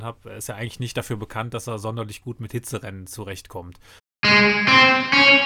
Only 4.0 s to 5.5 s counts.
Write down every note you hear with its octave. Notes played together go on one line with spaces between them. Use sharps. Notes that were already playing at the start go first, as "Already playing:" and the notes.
G#3
C4
C#4